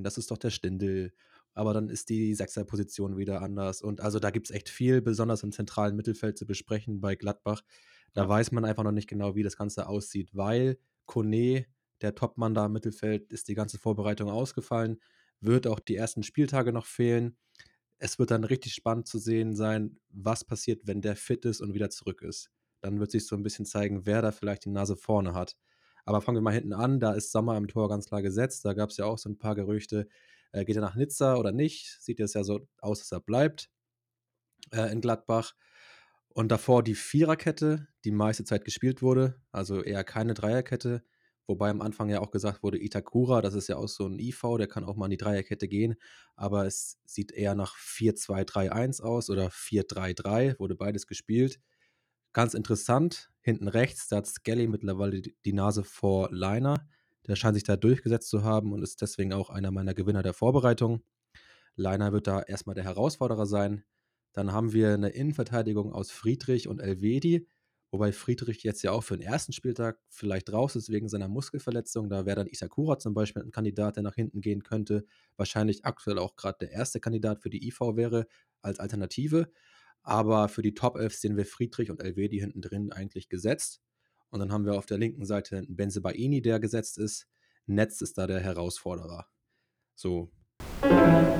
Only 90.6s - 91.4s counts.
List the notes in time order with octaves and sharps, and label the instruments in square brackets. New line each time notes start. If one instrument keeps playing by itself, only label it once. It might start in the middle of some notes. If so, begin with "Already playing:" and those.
[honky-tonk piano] C#4
F3
E4
E3